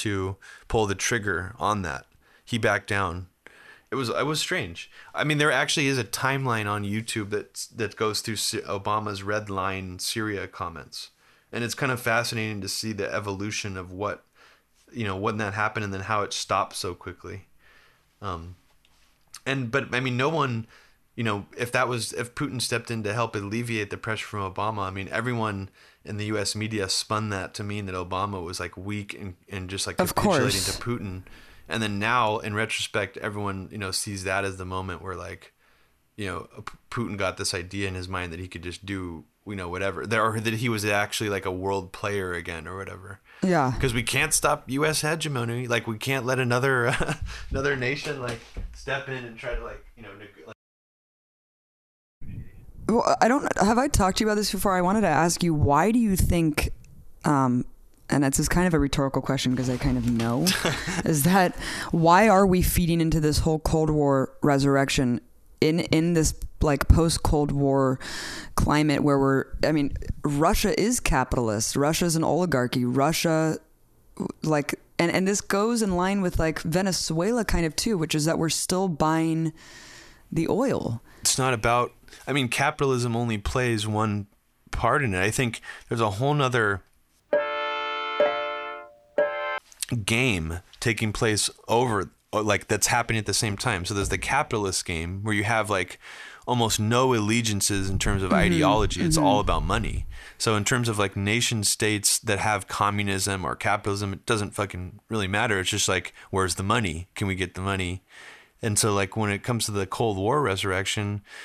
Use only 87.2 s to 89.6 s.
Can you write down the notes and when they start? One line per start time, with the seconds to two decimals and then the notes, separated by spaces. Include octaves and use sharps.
87.32 D4 F4 A4 D5
88.20 D5
88.26 F5
89.18 F4 A4 C5 D5 G5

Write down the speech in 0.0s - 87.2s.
to pull the trigger on that. He backed down it was it was strange. I mean, there actually is a timeline on YouTube that that goes through Obama's red line Syria comments, and it's kind of fascinating to see the evolution of what you know when that happened and then how it stopped so quickly. Um, and but I mean, no one, you know, if that was if Putin stepped in to help alleviate the pressure from Obama, I mean, everyone in the U.S. media spun that to mean that Obama was like weak and, and just like Of capitulating course. to Putin. And then now, in retrospect, everyone you know sees that as the moment where like, you know, Putin got this idea in his mind that he could just do you know whatever, there or that he was actually like a world player again or whatever. Yeah. Because we can't stop U.S. hegemony. Like we can't let another another nation like step in and try to like you know. Like, Well, I don't have I talked to you about this before. I wanted to ask you why do you think, um, and it's just kind of a rhetorical question because I kind of know, is that why are we feeding into this whole Cold War resurrection in in this like post Cold War climate where we're I mean Russia is capitalist, Russia is an oligarchy, Russia like and and this goes in line with like Venezuela kind of too, which is that we're still buying the oil. it's not about. I mean, capitalism only plays one part in it. I think there's a whole nother